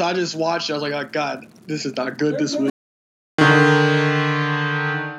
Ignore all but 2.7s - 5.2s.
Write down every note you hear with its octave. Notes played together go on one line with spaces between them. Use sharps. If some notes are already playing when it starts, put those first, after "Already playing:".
D3 D#3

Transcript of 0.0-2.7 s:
So I just watched. it. I was like, oh, God, this is not good this there, week.